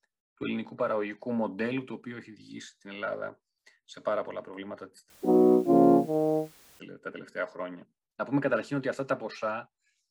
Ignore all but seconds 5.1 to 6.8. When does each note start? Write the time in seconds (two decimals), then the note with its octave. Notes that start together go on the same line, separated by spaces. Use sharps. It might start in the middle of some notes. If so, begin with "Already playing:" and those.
5.24 F#3 B3 D#4 F#4
5.66 C#3 F3 A#3 C#4 F4
6.06 D#3